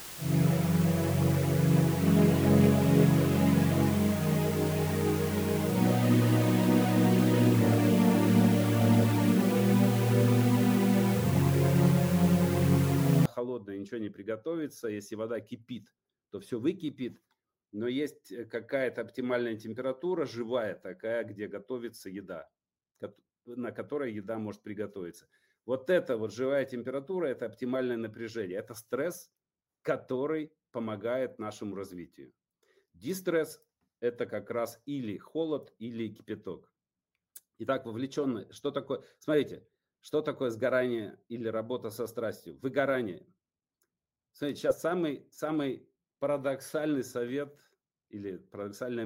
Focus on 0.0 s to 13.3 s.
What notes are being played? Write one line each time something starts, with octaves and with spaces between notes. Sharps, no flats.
F#2 C#3 E3
F#2 C#3 E3 G#3
F#2 D#3 G#3
A#2 F#3 B3 D#4
A2 F#3 A#3 D4
A#2 G3 B3
F#2 C#3 F3
E2 C#3 E3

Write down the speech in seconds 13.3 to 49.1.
холодная, ничего не приготовится. Если вода кипит, то все выкипит. Но есть какая-то оптимальная температура, живая такая, где готовится еда на которой еда может приготовиться. Вот это вот живая температура, это оптимальное напряжение, это стресс, который помогает нашему развитию. Дистресс– это как раз или холод, или кипяток. Итак, вовлеченный, что такое? Смотрите, что такое сгорание или работа со страстью? Выгорание. Смотрите, сейчас самый, самый парадоксальный совет или парадоксальное